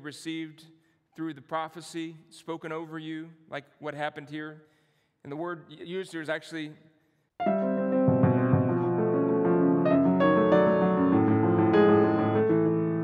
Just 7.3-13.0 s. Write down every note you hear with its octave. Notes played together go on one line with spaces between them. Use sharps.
F5
G3 E5
C4
C4
C4
B2
B2
C4
B2
F3
F3
A3
C#4
A3
F3
C#3
C#3
D#5
F#2 E5
F#3
D#3 C#5
A3
F#3 D5
A3
F#3
F#2
A2
A2
F3
A2
G#3 G#4
A2
G#3
A2
A3
E3
E3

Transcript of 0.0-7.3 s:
received through the prophecy spoken over you, like what happened here. And the word used here is actually